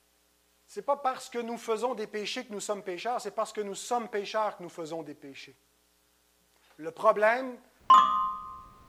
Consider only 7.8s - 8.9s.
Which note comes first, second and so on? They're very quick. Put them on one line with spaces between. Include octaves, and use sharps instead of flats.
C6 D#6 D6